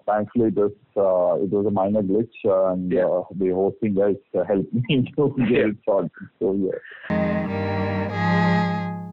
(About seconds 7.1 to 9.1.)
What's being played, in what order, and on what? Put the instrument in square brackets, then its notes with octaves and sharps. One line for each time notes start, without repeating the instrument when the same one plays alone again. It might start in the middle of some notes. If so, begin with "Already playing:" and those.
Already playing: [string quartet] F2 D#3 G#3
G2 D#3 G3 A#3
G#2 F3 G#3 G#4